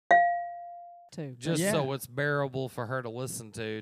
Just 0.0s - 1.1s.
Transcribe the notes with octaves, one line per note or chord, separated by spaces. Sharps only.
F5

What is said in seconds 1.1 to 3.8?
two. just Yeah. so it's bearable for her to listen to